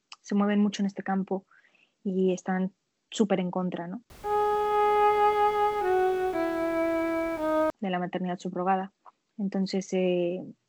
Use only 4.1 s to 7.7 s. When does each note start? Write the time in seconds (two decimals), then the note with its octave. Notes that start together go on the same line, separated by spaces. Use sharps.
4.27 G#4
5.84 F#4
6.36 E4
7.40 D#4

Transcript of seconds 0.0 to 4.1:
se mueven mucho en este campo y están súper en contra ¿no?